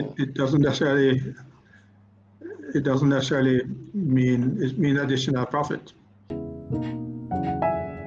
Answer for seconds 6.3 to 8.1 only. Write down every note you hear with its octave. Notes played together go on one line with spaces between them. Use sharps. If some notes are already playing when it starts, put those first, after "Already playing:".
Already playing: E2 C#3 G#3 B3 E4
B2 A#3 D#4
E2 C#3 F#3 F#5
F#5
E5 G#5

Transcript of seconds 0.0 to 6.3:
it, it, doesn't necessarily it doesn't necessarily mean it mean additional profit.